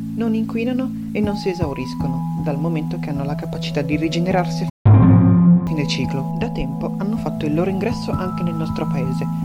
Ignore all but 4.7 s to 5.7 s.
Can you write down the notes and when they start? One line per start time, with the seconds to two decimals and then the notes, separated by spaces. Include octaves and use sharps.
4.85 G#2
4.94 C4
5.02 F3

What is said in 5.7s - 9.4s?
fine ciclo. Da tempo hanno fatto il loro ingresso anche nel nostro paese